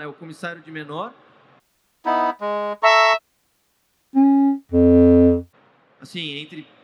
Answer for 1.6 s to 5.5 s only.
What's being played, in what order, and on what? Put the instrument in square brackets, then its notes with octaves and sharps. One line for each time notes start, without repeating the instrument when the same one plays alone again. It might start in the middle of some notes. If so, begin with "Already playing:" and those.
[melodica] B3 D#4 E4
G#3
[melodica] A4 A#5 C#6 [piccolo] E5
[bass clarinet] C#4
F2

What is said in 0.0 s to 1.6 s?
O comissário de menor,